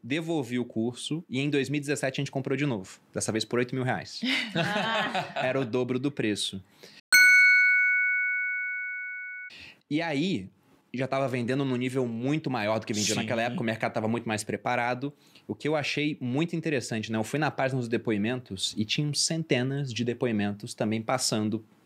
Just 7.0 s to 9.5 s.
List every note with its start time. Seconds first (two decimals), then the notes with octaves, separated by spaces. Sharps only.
7.13 F#6 C#7